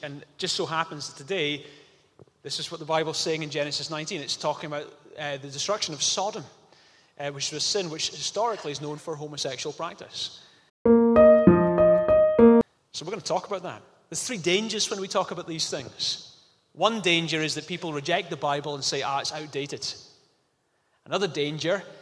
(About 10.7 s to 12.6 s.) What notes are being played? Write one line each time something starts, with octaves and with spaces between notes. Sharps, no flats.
A#3
D#5
F3
D#5
D#5
A#3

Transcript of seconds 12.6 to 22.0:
So we're going to talk about that. There's three dangers when we talk about these things. One danger is that people reject the Bible and say, ah, it's outdated. Another danger